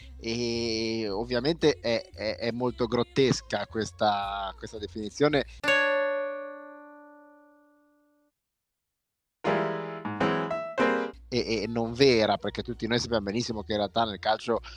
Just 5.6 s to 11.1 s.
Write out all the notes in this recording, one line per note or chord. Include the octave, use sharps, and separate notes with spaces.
D4 C#5
E3 G3 G#3 E4 F4 A#4
G#2
E3 F#3 G#3 C4
E5
G3 A#3 C4 G#4 B4 C5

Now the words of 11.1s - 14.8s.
e, e, non vera, perché tutti noi sappiamo benissimo che in realtà nel calcio,